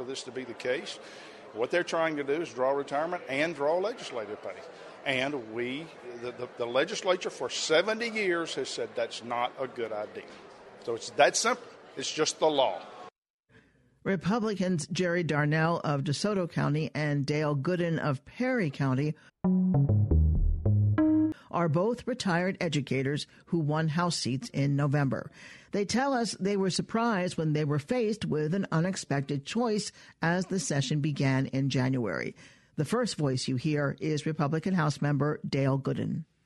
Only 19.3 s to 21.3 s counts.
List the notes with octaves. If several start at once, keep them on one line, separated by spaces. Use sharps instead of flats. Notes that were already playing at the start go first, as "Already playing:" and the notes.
F#3
C#3
G#2
D#2
D1
G#2
D#4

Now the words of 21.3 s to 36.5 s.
are both retired educators who won House seats in November. They tell us they were surprised when they were faced with an unexpected choice as the session began in January. The first voice you hear is Republican House member Dale Goodin.